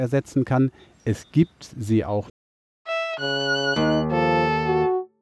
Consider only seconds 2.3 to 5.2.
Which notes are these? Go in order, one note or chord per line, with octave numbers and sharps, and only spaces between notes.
E5
C#3 F#6
D#2 D#4
F3 A4
F#4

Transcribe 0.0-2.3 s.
ersetzen kann, es gibt sie auch